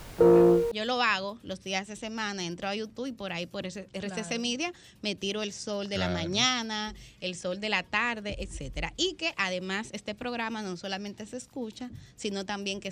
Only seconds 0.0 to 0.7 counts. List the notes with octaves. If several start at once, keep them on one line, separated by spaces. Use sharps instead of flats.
F3 A#4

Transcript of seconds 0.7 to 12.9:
yo lo hago los días de semana, entro a YouTube y por ahí por RCC Claro. Media me tiro el sol de la mañana, el sol de la tarde, etcétera. Y que además este programa no solamente se escucha, sino también que